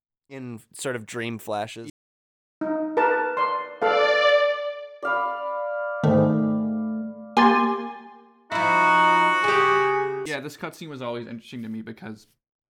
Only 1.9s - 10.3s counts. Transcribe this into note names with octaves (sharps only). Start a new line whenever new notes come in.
D#4
A#4 B4 A5
D5 C6
A4 B4 D5 F5
D5 F5 B5
G#2 D#3 A3
A#3 G4 G#5 C6 A6
F3 D#4 E4 F#4
C#3 G4 G#4